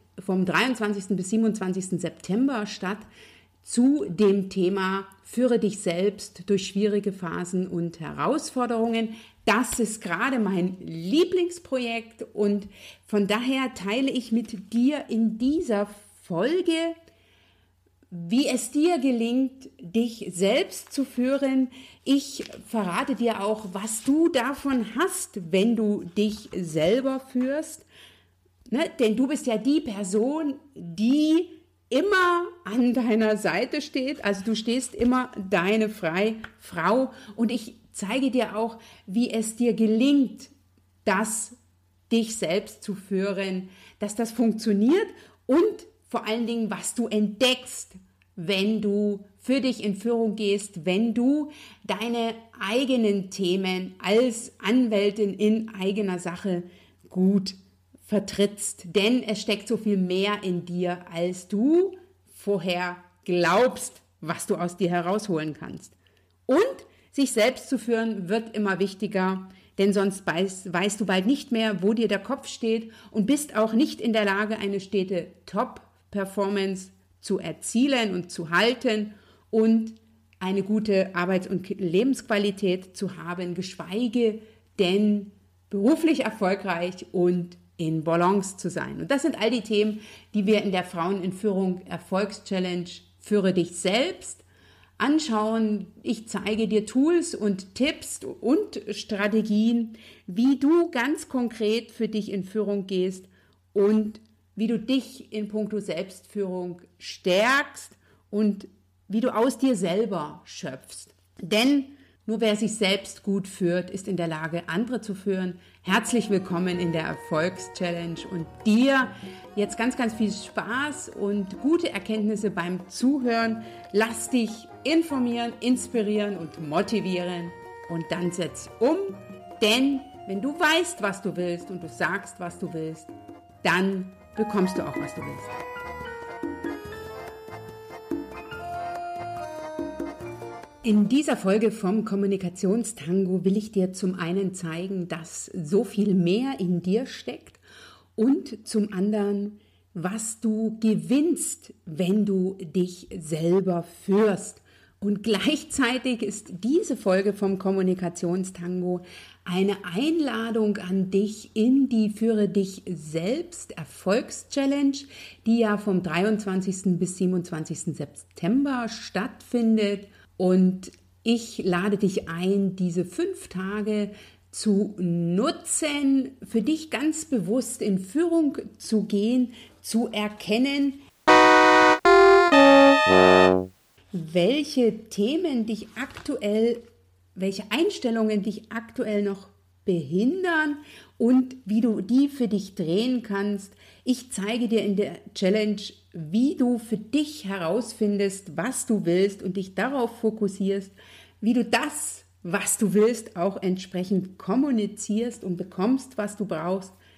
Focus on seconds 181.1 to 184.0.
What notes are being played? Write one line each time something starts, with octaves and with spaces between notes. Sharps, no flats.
D#4 F#4 B4
F4 G4
C#4 D#5 A5
F#2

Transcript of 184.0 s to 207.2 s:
welche Themen dich aktuell, welche Einstellungen dich aktuell noch behindern und wie du die für dich drehen kannst. Ich zeige dir in der Challenge, wie du für dich herausfindest, was du willst und dich darauf fokussierst, wie du das was du willst, auch entsprechend kommunizierst und bekommst, was du brauchst,